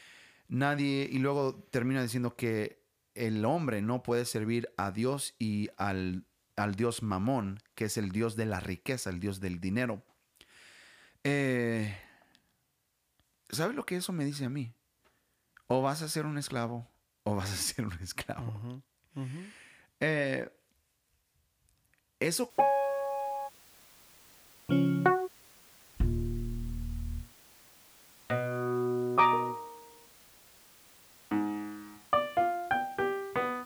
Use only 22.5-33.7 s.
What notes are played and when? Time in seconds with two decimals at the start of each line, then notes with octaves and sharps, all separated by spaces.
22.58 C#5 G#5
24.69 C#3 F3 C#4
25.06 F#4
26.00 D#1 F4
28.30 B2
29.18 A#5 D6 D#6
29.33 A#4
31.31 G#2
32.13 D5
32.37 F4
32.71 G5
32.98 G4
33.36 B3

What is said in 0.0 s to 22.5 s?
Nadie, y luego termina diciendo que el hombre no puede servir a Dios y al, al Dios mamón, que es el Dios de la riqueza, el Dios del dinero. Eh, ¿Sabes lo que eso me dice a mí? O vas a ser un esclavo o vas a ser un esclavo. Eh, eso